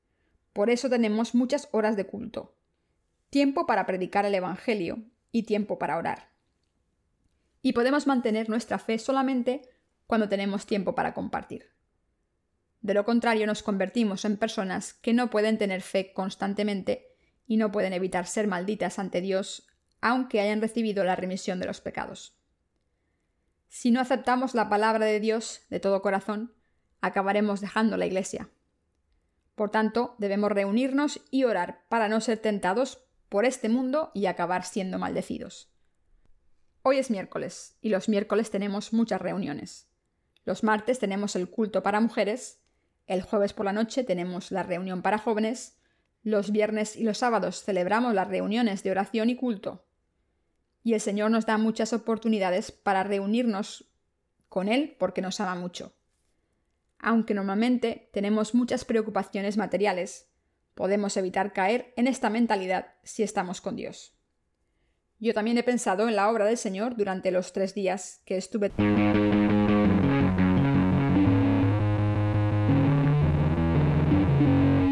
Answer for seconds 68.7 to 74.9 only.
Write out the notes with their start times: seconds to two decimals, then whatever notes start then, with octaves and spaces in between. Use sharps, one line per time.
68.79 G#2
68.97 G#2
69.14 G#2
69.32 G#2
69.49 G#2
69.68 G#2
69.85 F#2
70.03 C#3
70.21 F#2
70.38 F#2
70.57 C#3
70.74 F#2
70.92 C#3
71.09 F#2
71.16 D4
71.27 G#2 C#4
71.44 G#2
71.63 G#2
71.80 G#2
71.98 G#2
72.16 G#2
72.34 G#2
72.52 G#2
72.68 D3 C#4
72.87 D3
73.05 D3
73.22 E2
73.39 E2
73.57 E2
73.75 D3
73.93 E2
74.11 F#2 D4
74.28 C#3
74.40 D4
74.46 F#2 C#4
74.63 C#3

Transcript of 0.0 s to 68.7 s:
Por eso tenemos muchas horas de culto, tiempo para predicar el Evangelio y tiempo para orar. Y podemos mantener nuestra fe solamente cuando tenemos tiempo para compartir. De lo contrario, nos convertimos en personas que no pueden tener fe constantemente y no pueden evitar ser malditas ante Dios aunque hayan recibido la remisión de los pecados. Si no aceptamos la palabra de Dios de todo corazón, acabaremos dejando la iglesia. Por tanto, debemos reunirnos y orar para no ser tentados por este mundo y acabar siendo maldecidos. Hoy es miércoles y los miércoles tenemos muchas reuniones. Los martes tenemos el culto para mujeres, el jueves por la noche tenemos la reunión para jóvenes, los viernes y los sábados celebramos las reuniones de oración y culto, y el Señor nos da muchas oportunidades para reunirnos con Él porque nos ama mucho. Aunque normalmente tenemos muchas preocupaciones materiales, podemos evitar caer en esta mentalidad si estamos con Dios. Yo también he pensado en la obra del Señor durante los tres días que estuve